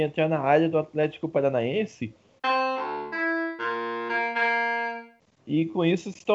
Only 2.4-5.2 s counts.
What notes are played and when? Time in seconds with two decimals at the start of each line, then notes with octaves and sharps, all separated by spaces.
2.44 C4
2.77 D2
3.12 E4
3.59 A#2
4.10 A#3
4.36 A#3